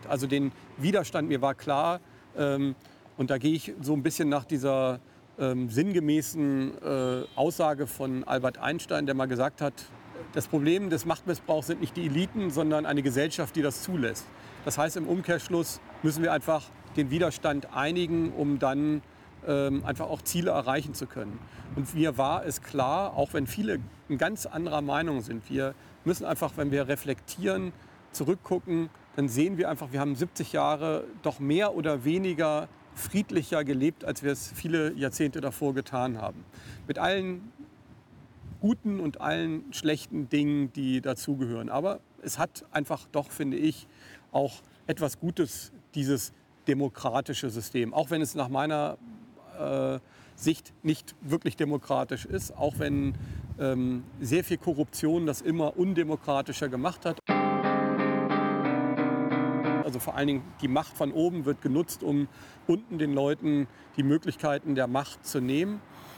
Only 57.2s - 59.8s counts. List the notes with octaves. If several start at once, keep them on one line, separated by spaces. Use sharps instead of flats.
G2 D3 G#3 C4 G4
G2 D3 G#3 C4 G4
G2 D3 G#3 C4 G4
G2 D3 G#3 C4 G4
C3 D#3 B3 D4
C3 D#3 B3 D4
C3 D#3 B3 D4
C3 D#3 B3 D4